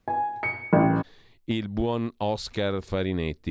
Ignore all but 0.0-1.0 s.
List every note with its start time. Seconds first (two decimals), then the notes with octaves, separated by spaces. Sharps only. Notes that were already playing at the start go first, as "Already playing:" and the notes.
0.08 G#5
0.43 C#7
0.73 A1